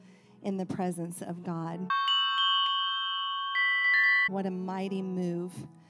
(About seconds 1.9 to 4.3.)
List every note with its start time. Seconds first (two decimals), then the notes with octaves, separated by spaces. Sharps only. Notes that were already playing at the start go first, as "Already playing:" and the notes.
Already playing: C#6 E6 G6
2.08 F#7
2.38 G7
2.66 F#7
3.55 B6
3.84 B6
3.94 A6
4.04 B6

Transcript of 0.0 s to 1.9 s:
in the presence of God.